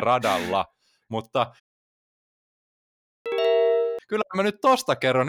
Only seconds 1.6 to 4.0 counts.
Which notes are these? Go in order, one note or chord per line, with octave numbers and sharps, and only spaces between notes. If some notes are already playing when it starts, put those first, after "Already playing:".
A#4
G4
E5
A#4